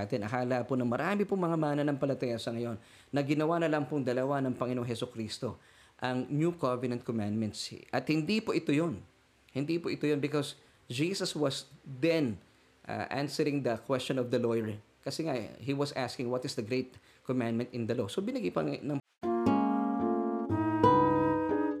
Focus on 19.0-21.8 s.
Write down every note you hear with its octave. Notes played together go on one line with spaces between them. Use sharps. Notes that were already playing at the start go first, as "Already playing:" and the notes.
A#3 F4
G#3 C#4
A3 F4
A2 D#4
C#2 G2 B4
D4 G#4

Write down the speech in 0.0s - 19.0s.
atin. Akala po na marami pong mga mananampalataya sa ngayon na ginawa na lang pong dalawa ng Panginoong Heso Kristo ang New Covenant Commandments. At hindi po ito yun. Hindi po ito yun because Jesus was then uh, answering the question of the lawyer. Kasi nga, he was asking what is the great commandment in the law. So binigay pa ng